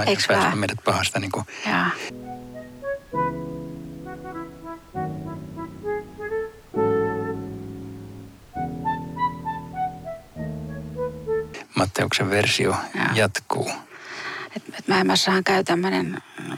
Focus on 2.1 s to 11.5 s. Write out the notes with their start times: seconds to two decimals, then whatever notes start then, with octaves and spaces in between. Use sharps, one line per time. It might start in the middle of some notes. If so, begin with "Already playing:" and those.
Already playing: B2 G#3 B3
2.23 F#5
2.54 D#5
2.83 C#5
3.13 C#2 C#3 E3 B3 B4
4.04 F#4
4.22 F#4
4.33 E4
4.63 E4
4.93 G#1 F#2 D#3 A3 F#4
5.24 E4
5.54 E4
5.83 G#4
6.19 G#4
6.30 A4
6.74 A1 G#2 F#3 C#4 F#4 A4
8.54 E1 E2 C#3 F#5
8.85 A5
9.16 B5
9.45 A5
9.75 F#5
10.05 E5
10.35 D#2 D#3 A3 D#5
10.66 C#5
10.96 B4
11.25 A4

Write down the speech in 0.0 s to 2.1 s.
päästä meidät pahasta, niin kuin Jaa.